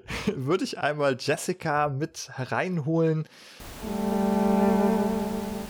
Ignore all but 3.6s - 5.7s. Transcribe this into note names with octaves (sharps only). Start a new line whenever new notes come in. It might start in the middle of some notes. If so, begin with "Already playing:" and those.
G3 A3